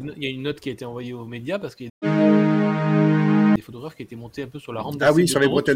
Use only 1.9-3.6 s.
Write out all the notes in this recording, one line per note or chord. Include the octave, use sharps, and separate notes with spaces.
D#3 G#3 D#4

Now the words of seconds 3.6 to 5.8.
des photographes qui étaient montés un peu sur la rampe Ah oui, sur les bretelles